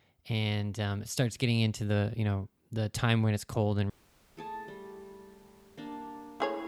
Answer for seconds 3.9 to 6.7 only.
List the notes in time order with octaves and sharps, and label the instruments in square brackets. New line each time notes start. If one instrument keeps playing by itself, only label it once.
[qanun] A3 G#4 A5
G3
A#3 D4
[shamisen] A3 G#4 C#5 [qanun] E4